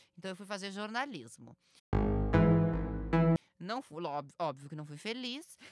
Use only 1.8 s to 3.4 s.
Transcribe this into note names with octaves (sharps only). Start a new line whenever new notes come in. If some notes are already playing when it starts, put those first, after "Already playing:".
G#1
G#2 E3
G#1
E3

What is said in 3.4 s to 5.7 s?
Não fui, óbvio, óbvio que não fui feliz.